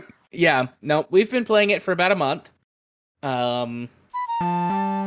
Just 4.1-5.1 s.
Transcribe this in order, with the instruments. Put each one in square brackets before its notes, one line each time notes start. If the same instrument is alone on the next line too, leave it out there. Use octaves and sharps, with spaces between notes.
[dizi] B5
A#5
[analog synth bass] F3 [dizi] A5
[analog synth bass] G3